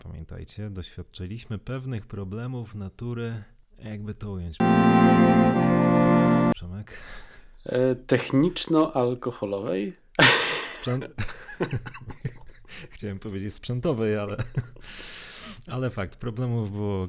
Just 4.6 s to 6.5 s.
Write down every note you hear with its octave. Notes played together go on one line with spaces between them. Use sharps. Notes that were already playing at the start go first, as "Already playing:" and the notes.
Already playing: A#2 F3 A3 C4 G4
C3 F3 A#3 D4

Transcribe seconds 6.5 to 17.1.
Przemek? E, techniczno-alkoholowej. Sprzęt... Chciałem powiedzieć sprzętowej, ale, ale fakt, problemów było